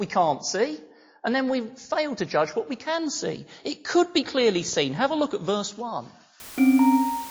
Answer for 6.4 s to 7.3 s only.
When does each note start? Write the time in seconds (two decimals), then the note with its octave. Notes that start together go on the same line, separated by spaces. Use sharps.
6.58 C4 C#4 D7
6.79 A#5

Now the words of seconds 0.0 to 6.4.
we can't see, and then we fail to judge what we can see. It could be clearly seen. Have a look at verse 1.